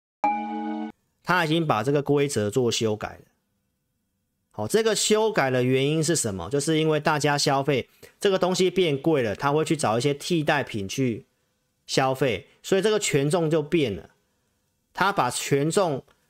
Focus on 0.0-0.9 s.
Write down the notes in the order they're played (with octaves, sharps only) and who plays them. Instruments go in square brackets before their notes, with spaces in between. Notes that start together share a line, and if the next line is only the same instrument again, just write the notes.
[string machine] A3 D#4 F#5 [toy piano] G#5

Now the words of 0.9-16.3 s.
他已经把这个规则做修改了。好，这个修改的原因是什么？就是因为大家消费这个东西变贵了，他会去找一些替代品去消费，所以这个权重就变了。他把权重